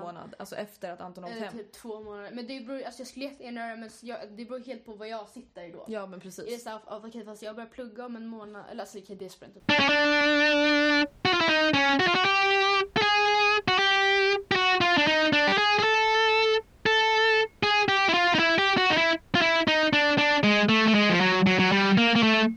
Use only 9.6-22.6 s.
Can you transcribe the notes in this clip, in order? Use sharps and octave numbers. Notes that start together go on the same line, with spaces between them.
D4
C#4
D4
F#4
F4
E4
D#4
C#4
F#4
F4
F#4
G4
A4
G#4
F#4
G4
G4
F#4
F4
D4
D#4
D4
G4
G#4
G#4
A4
A4
G#4
G4
E4
F4
D#4
E4
G4
F#4
D#4
E4
F4
E4
D#4
D4
D4
G#3
A3
A3
G#3
F3
F#3
F#3
F#3
G3
A#3
A#3
A3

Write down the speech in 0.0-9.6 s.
månad. Alltså efter att Anton åkt hem. typ två månader. Men det beror, alltså jag skulle jättegärna göra det men jag, det beror helt på vad jag sitter i då. Ja men Är det precis. såhär, okej fast jag börjar plugga om en månad, eller alltså okej det spelar inte